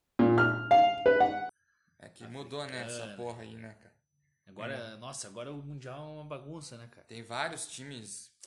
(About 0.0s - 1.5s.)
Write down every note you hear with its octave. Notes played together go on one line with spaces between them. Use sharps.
A#2
F6
F5
B4
F#5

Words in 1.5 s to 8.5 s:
É que mudou, né, essa porra aí, né, cara? Agora, nossa, agora o Mundial é uma bagunça, né, cara? Tem vários times.